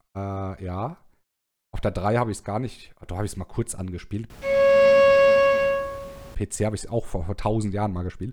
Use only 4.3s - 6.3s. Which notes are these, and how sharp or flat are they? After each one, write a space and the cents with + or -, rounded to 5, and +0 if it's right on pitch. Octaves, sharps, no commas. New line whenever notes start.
C#5 -5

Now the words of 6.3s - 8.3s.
PC habe ich es auch vor, vor 1000 Jahren mal gespielt.